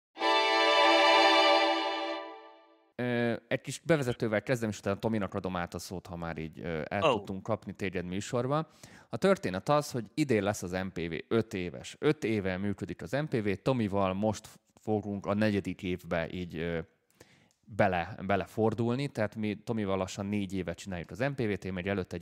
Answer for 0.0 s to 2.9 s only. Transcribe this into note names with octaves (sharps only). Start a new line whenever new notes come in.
E4 G4 A4 D5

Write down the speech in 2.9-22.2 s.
Egy kis bevezetővel kezdem, és utána Tominak adom át a szót, ha már így el oh. tudtunk kapni téged műsorba. A történet az, hogy idén lesz az MPV 5 éves. 5 éve működik az MPV, Tomival most fogunk a negyedik évbe így bele, belefordulni, tehát mi Tomival lassan négy évet csináljuk az MPV-t, én még előtt egy